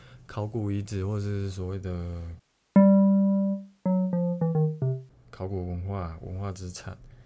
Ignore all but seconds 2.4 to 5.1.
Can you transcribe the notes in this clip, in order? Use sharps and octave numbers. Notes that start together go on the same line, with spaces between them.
G3
F#3
F3
E3
D#3
C3